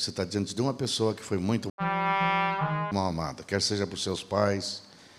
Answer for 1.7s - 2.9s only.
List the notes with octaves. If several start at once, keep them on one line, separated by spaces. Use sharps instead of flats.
F3 G3
F3
D#3 G#3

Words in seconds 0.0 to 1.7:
você está diante de uma pessoa que foi muito